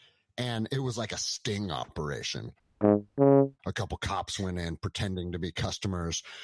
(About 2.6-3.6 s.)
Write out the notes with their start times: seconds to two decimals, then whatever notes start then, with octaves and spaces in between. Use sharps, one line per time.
2.83 G#2
3.19 C#3